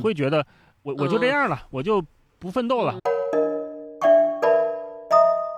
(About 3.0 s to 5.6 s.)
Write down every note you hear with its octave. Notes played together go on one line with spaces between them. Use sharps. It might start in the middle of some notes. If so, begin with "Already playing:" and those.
A#4 C#5 F#5 B5
D4 A#4 D#5
D4 D5 E5 F#5 G5 C#6
A#4 B4 D5 E5 A5 B5
D#5 E5 A#5 D#6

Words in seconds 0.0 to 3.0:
会觉得我我就这样了，我就不奋斗了，嗯。